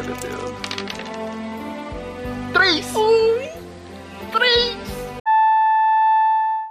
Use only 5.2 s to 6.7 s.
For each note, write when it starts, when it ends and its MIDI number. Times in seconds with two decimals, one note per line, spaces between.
5.27 6.68 81